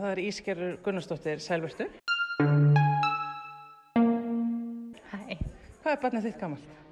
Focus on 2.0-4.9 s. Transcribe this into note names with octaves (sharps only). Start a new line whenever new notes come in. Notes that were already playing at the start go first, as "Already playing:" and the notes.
F6
D3
G#5
E6
A#3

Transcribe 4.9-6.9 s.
Hæ. Hvað er barnið þitt gammalt?